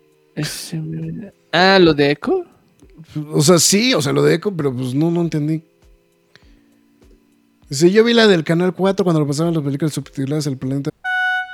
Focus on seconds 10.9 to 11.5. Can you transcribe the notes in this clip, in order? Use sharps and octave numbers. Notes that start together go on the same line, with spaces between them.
F#5